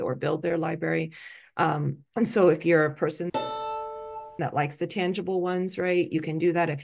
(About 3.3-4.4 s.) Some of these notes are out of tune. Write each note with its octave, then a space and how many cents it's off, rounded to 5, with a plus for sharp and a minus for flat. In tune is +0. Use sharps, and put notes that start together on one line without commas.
A4 +0 D5 +30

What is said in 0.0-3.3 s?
or build their library. Um, and so if you're a person